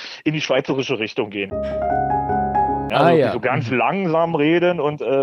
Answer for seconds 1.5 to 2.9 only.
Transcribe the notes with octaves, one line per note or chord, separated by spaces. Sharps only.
C#2 D#5
D#5
F5
C#3 F#5
G#5
C#2 F#5
G#5
C#3